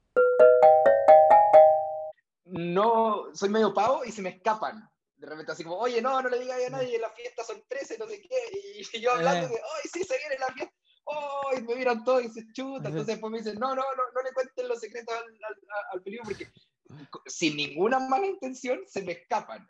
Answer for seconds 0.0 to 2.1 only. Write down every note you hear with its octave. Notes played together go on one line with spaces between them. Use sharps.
B4
B4 D#5
D#5 G5
C#5 E5
D#5 G5
E5 G#5
D#5 G5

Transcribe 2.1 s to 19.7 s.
no soy medio pavo y se me escapan. De repente así como, oye, no, no le digas a nadie, la fiesta son 13, no sé qué, y yo hablando Eh. de, ay, sí, se viene la fiesta, oh, y me miran todos y se chuta, entonces después me dicen, no, no, no, no le cuenten los secretos al, al, al porque sin ninguna mala intención se me escapan.